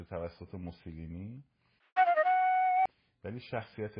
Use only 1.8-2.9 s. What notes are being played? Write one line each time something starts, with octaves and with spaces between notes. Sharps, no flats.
F#5
F5
D#5
F#5